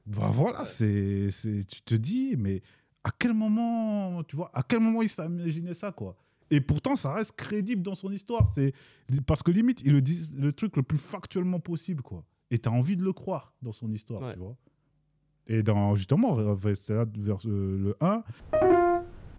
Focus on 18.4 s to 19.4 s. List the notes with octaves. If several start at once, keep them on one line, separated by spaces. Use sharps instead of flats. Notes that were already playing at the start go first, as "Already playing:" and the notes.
D#5
F#4
F4